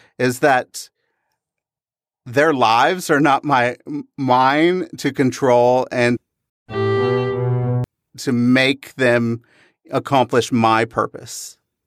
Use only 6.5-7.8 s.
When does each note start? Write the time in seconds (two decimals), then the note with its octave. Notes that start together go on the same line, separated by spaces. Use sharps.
6.70 A2 G4
7.00 B2
7.31 B2